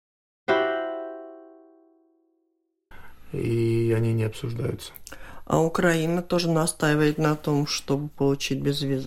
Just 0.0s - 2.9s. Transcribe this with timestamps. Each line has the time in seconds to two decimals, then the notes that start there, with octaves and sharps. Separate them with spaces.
0.48 E4 F#4 G4 C5